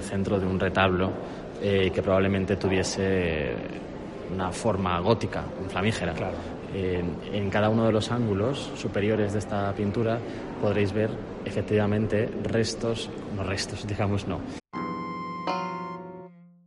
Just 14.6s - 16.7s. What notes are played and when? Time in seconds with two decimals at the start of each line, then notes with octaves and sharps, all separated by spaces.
14.74 B1 E2 G2 F3 C6
15.47 F#3 F4